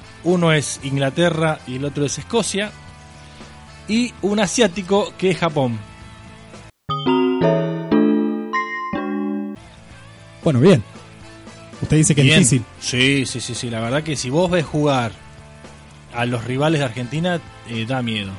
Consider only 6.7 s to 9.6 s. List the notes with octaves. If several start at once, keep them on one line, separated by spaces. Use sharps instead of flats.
D3 D#6 G7
C4 F#4 A#5 F7
E3 E4 G#4 A4 C#5 E5
A3 D4 F4 A4
C6 A#6 C7
G#3 D4 F#4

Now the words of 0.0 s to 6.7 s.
Uno es Inglaterra y el otro es Escocia. Y un asiático que es Japón.